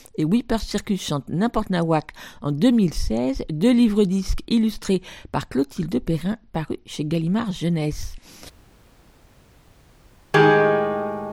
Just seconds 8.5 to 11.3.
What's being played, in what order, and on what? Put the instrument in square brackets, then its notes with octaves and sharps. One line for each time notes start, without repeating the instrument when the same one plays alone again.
[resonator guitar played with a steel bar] A2 D#3 G#3 D#4 G4 G#4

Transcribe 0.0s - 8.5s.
et Whipper Circus chante n'importe nawak en 2016, deux livres-disques illustrés par Clotilde Perrin parus chez Gallimard Jeunesse.